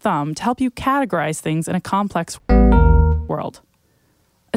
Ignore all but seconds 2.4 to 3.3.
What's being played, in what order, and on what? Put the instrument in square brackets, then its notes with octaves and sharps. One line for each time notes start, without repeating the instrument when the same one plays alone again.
[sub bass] A1 [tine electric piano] G3 B3
[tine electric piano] D#2 A#4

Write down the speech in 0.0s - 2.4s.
thumb to help you categorize things in a complex